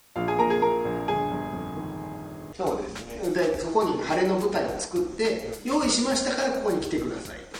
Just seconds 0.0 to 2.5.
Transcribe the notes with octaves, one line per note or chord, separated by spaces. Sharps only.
A#1 F4 F5
G#4 G#5
A#2 A#4 A#5
G#4 G#5
A#2 A#4 A#5
A#1
G1 G#4 G#5
G1
F2
D#3